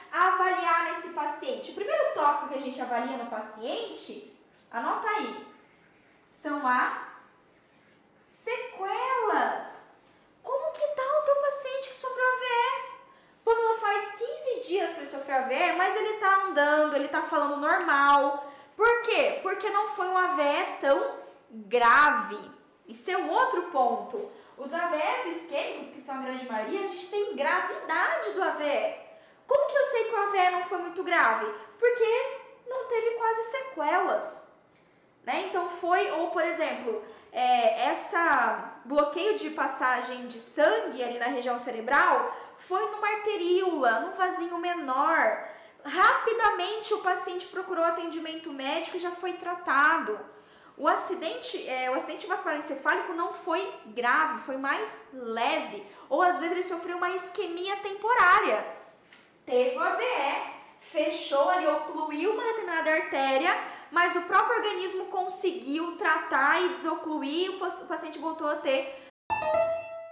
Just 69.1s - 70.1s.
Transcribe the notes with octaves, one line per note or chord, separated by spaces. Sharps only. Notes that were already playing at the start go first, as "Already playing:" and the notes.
A5
D#5
E5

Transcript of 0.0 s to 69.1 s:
avaliar nesse paciente? O primeiro tópico que a gente avalia no paciente, anota aí, são as sequelas. Como que tá o teu paciente que sofreu AVE? Pamela faz 15 dias que ele sofreu AVE, mas ele tá andando, ele tá falando normal. Por quê? Porque não foi um AVE tão grave. Isso é um outro ponto. Os AVEs isquêmicos, que são a grande maioria, a gente tem gravidade do AVE. Como que eu sei que o AVE não foi muito grave? Porque não teve quase sequelas. Né? Então foi, ou por exemplo, é, essa bloqueio de passagem de sangue ali na região cerebral foi numa arteríola, num vasinho menor. Rapidamente o paciente procurou atendimento médico e já foi tratado. O acidente, é, o acidente vascular encefálico não foi grave, foi mais leve. Ou às vezes ele sofreu uma isquemia temporária teve o AVE, fechou ali, ocluiu uma determinada artéria, mas o próprio organismo conseguiu tratar e desocluir, o paciente voltou a ter